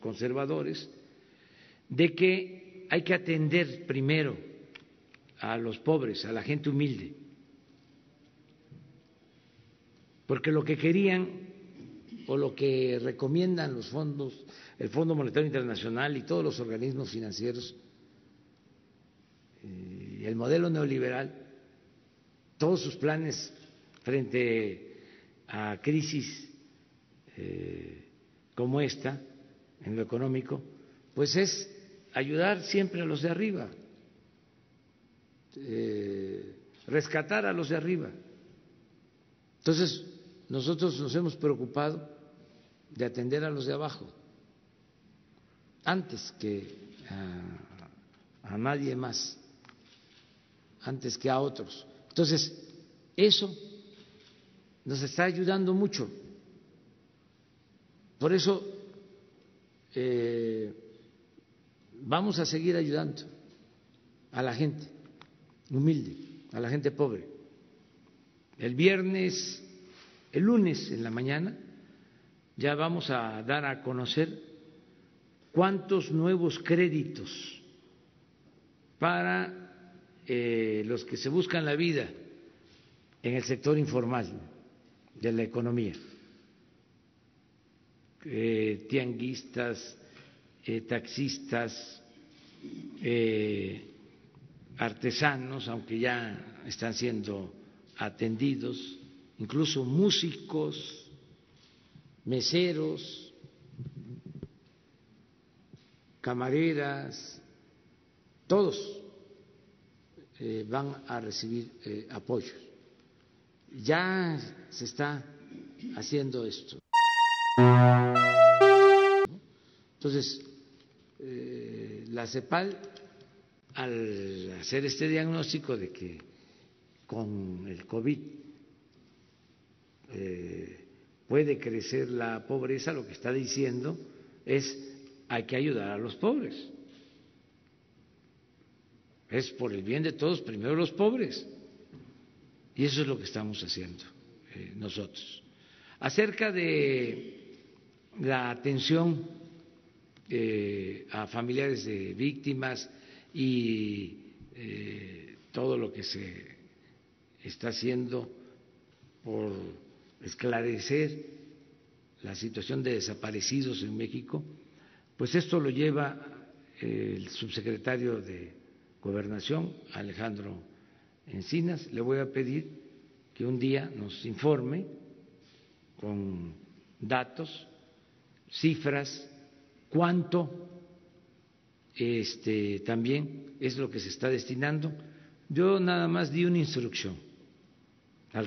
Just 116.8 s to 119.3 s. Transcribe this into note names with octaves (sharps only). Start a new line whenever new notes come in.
A#5
B2
E5
G4